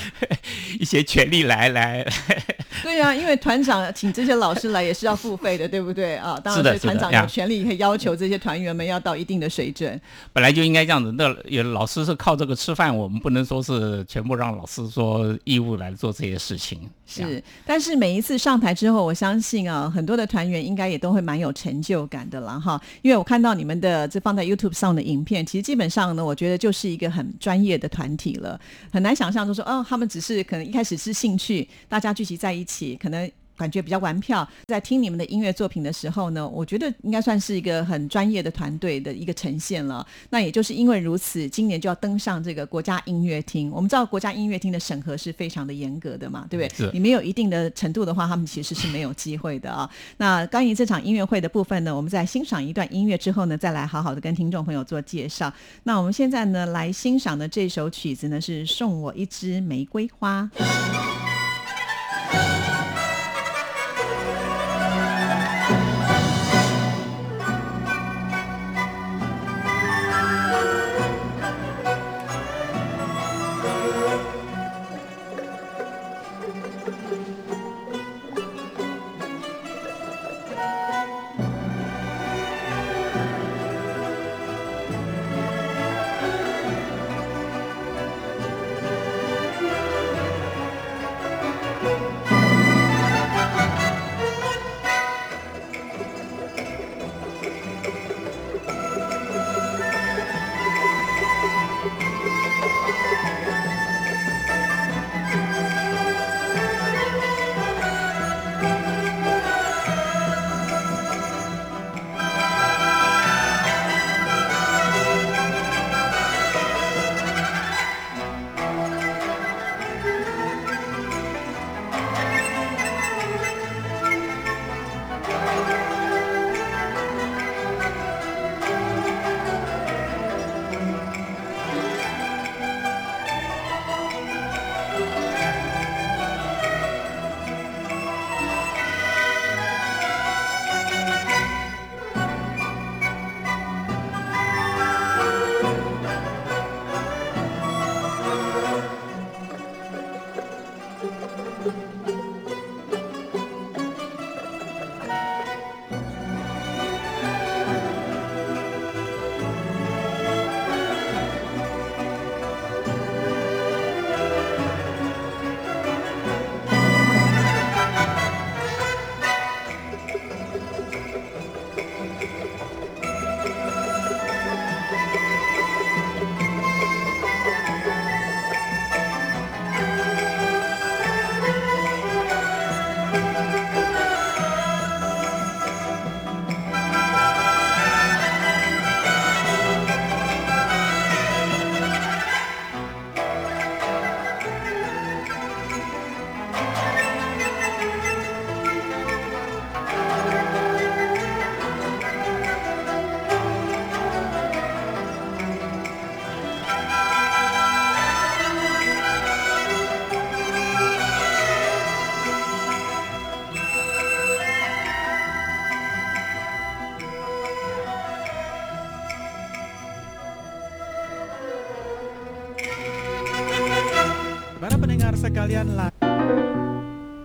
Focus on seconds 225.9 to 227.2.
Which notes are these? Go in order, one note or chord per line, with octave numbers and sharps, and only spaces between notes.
B2 D4 F4
C4 D#4
B3
D4
B2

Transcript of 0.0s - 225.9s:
一些权利来来。对啊，因为团长请这些老师来也是要付费的，对不对啊？当然，团长有权利可以要求这些团员们要到一定的水准。本来就应该这样子，那有老师是靠这个吃饭，我们不能说是全部让老师说义务来做这些事情。是，但是每一次上台之后，我相信啊，很多的团员应该也都会蛮有成就感的了哈。因为我看到你们的这放在 YouTube 上的影片，其实基本上呢，我觉得就是一个很专业的团体了，很难想象就说哦，他们只是可能一开始是兴趣，大家聚集在一起，可能。感觉比较玩票，在听你们的音乐作品的时候呢，我觉得应该算是一个很专业的团队的一个呈现了。那也就是因为如此，今年就要登上这个国家音乐厅。我们知道国家音乐厅的审核是非常的严格的嘛，对不对？你没有一定的程度的话，他们其实是没有机会的啊。那关于这场音乐会的部分呢，我们在欣赏一段音乐之后呢，再来好好的跟听众朋友做介绍。那我们现在呢，来欣赏的这首曲子呢，是《送我一支玫瑰花》。